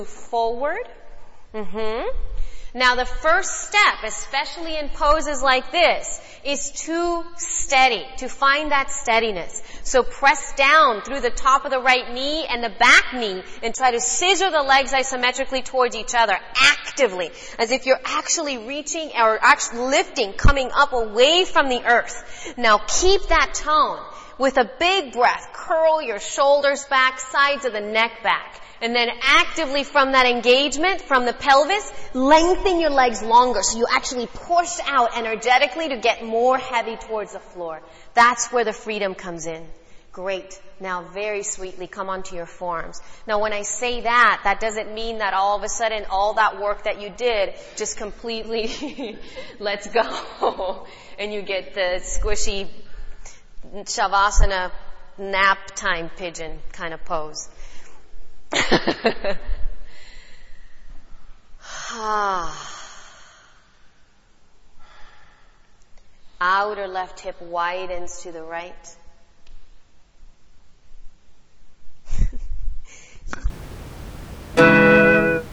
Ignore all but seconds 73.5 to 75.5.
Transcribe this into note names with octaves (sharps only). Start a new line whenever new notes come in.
C#3 E3 G#3 B4 E5